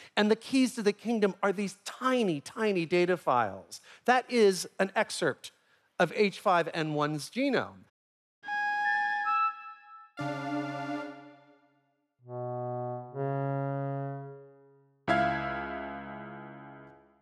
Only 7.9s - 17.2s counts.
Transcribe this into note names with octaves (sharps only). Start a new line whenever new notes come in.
G#5
A6
E6
C#3 D4 F5
B2
C#3
C#2 E4 E5 F5 G#6